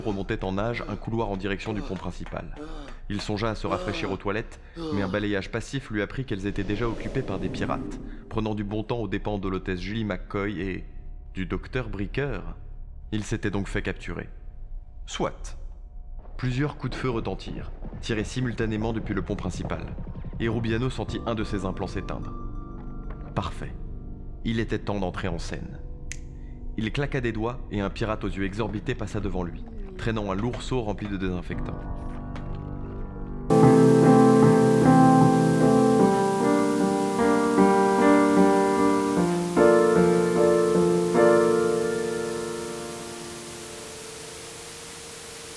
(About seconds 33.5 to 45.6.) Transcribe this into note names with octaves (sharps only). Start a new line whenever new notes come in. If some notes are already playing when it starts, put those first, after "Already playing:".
Already playing: C3 E3 A3 C4
C3
E3 A3 C4
C3
E3 A3 C4
C3
E3 A3 C4
G3
A#3 D4
G3
A#3 D4
G3
A#3 D4
G3
A#3 D4
F3
A#3 F4 A4 D5
F3
A#3 F4 A4 D5
F3
A#3 F4 A4 D5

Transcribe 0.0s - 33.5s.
remontait en nage un couloir en direction du pont principal. Il songea à se rafraîchir aux toilettes, mais un balayage passif lui apprit qu'elles étaient déjà occupées par des pirates, prenant du bon temps aux dépens de l'hôtesse Julie McCoy et du docteur Bricker. Il s'était donc fait capturer. Soit. Plusieurs coups de feu retentirent, tirés simultanément depuis le pont principal, et Rubiano sentit un de ses implants s'éteindre. Parfait. Il était temps d'entrer en scène. Il claqua des doigts et un pirate aux yeux exorbités passa devant lui, traînant un lourd seau rempli de désinfectant.